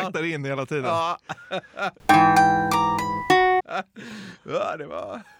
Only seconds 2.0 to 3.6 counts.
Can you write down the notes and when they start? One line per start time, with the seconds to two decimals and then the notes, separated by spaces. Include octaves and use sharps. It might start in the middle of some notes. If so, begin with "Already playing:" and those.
2.09 G#2 E3 G5
2.36 G5
2.71 A#5 D6
2.98 B5
3.30 F#4